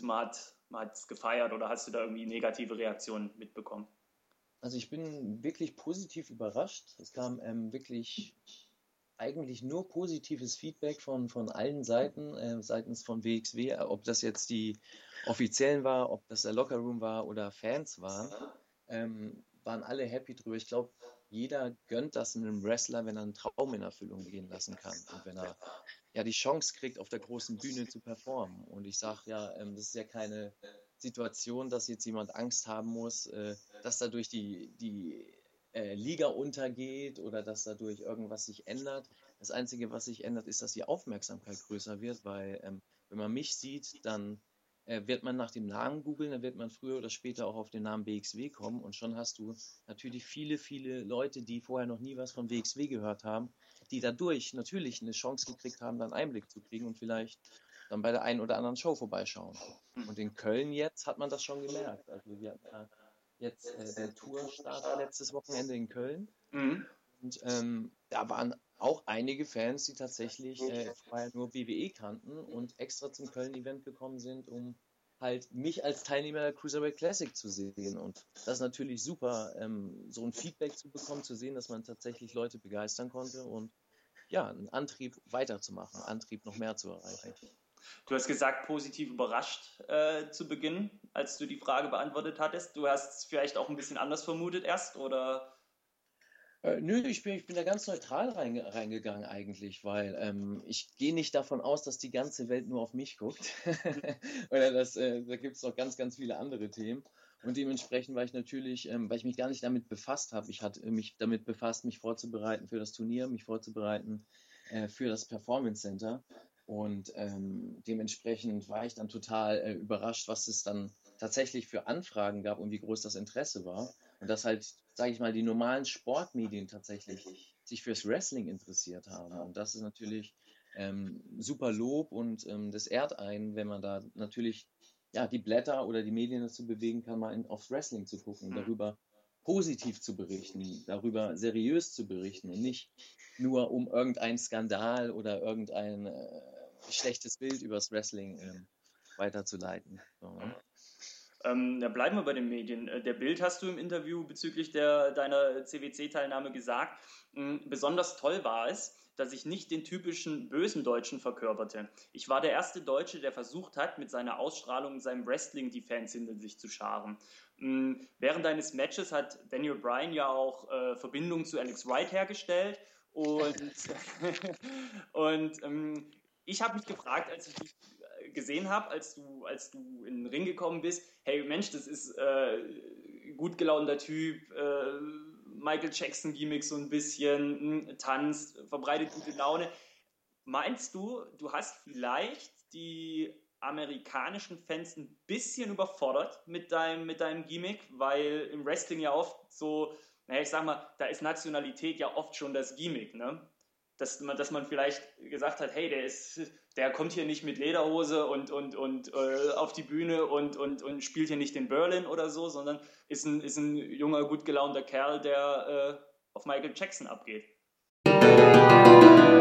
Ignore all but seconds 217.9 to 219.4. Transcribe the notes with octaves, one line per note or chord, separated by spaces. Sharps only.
G3 A#4
B2 A4
B2 G#4
B3 G4
G3 F4
B2 F4
B2 E4
B3 D4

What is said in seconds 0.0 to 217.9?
man hat es gefeiert oder hast du da irgendwie negative Reaktionen mitbekommen? Also ich bin wirklich positiv überrascht. Es kam ähm, wirklich eigentlich nur positives Feedback von, von allen Seiten, äh, seitens von WXW, ob das jetzt die Offiziellen war, ob das der Lockerroom war oder Fans waren. Ähm, waren alle happy drüber. Ich glaube, jeder gönnt das einem Wrestler, wenn er einen Traum in Erfüllung gehen lassen kann und wenn er ja die Chance kriegt, auf der großen Bühne zu performen. Und ich sage ja, ähm, das ist ja keine Situation, dass jetzt jemand Angst haben muss, äh, dass dadurch die, die äh, Liga untergeht oder dass dadurch irgendwas sich ändert. Das Einzige, was sich ändert, ist, dass die Aufmerksamkeit größer wird, weil ähm, wenn man mich sieht, dann wird man nach dem Namen googeln, dann wird man früher oder später auch auf den Namen BXW kommen und schon hast du natürlich viele, viele Leute, die vorher noch nie was von BXW gehört haben, die dadurch natürlich eine Chance gekriegt haben, dann Einblick zu kriegen und vielleicht dann bei der einen oder anderen Show vorbeischauen. Und in Köln jetzt hat man das schon gemerkt. Also wir hatten ja jetzt äh, der Tourstart letztes Wochenende in Köln. Mhm. Und ähm, da waren auch einige Fans, die tatsächlich äh, vorher nur WWE kannten und extra zum Köln-Event gekommen sind, um halt mich als Teilnehmer der Cruiserweight Classic zu sehen. Und das ist natürlich super, ähm, so ein Feedback zu bekommen, zu sehen, dass man tatsächlich Leute begeistern konnte und ja, einen Antrieb weiterzumachen, einen Antrieb noch mehr zu erreichen. Du hast gesagt, positiv überrascht äh, zu Beginn, als du die Frage beantwortet hattest. Du hast es vielleicht auch ein bisschen anders vermutet erst, oder? Äh, nö, ich bin, ich bin da ganz neutral reinge reingegangen eigentlich, weil ähm, ich gehe nicht davon aus, dass die ganze Welt nur auf mich guckt. Oder dass, äh, da gibt es noch ganz, ganz viele andere Themen. Und dementsprechend war ich natürlich, ähm, weil ich mich gar nicht damit befasst habe, ich hatte mich damit befasst, mich vorzubereiten für das Turnier, mich vorzubereiten äh, für das Performance Center. Und ähm, dementsprechend war ich dann total äh, überrascht, was es dann tatsächlich für Anfragen gab und wie groß das Interesse war. Und dass halt, sage ich mal, die normalen Sportmedien tatsächlich sich fürs Wrestling interessiert haben. Und das ist natürlich ähm, super Lob und ähm, das ehrt einen, wenn man da natürlich ja, die Blätter oder die Medien dazu bewegen kann, mal in, aufs Wrestling zu gucken, mhm. darüber positiv zu berichten, darüber seriös zu berichten und nicht nur um irgendeinen Skandal oder irgendein äh, schlechtes Bild übers Wrestling äh, weiterzuleiten. So, ne? Ähm, da bleiben wir bei den Medien. Äh, der Bild hast du im Interview bezüglich der, deiner CWC-Teilnahme gesagt. Hm, besonders toll war es, dass ich nicht den typischen bösen Deutschen verkörperte. Ich war der erste Deutsche, der versucht hat, mit seiner Ausstrahlung und seinem Wrestling die Fans hinter sich zu scharen. Hm, während deines Matches hat Daniel Bryan ja auch äh, Verbindungen zu Alex Wright hergestellt und, und ähm, ich habe mich gefragt, als ich dich gesehen habe, als du, als du in den Ring gekommen bist, hey Mensch, das ist äh, gut gelaunter Typ, äh, Michael Jackson Gimmick so ein bisschen, hm, tanzt, verbreitet gute Laune. Meinst du, du hast vielleicht die amerikanischen Fans ein bisschen überfordert mit deinem, mit deinem Gimmick, weil im Wrestling ja oft so, naja, ich sag mal, da ist Nationalität ja oft schon das Gimmick, ne? Dass man, dass man vielleicht gesagt hat, hey, der ist, der kommt hier nicht mit Lederhose und, und, und äh, auf die Bühne und, und, und spielt hier nicht den Berlin oder so, sondern ist ein, ist ein junger, gut gelaunter Kerl, der äh, auf Michael Jackson abgeht.